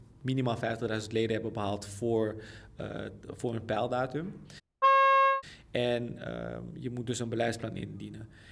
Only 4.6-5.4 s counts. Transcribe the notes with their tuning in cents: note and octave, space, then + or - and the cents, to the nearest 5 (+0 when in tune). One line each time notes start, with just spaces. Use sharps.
C#5 -40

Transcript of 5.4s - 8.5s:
En je moet dus een beleidsplan indienen.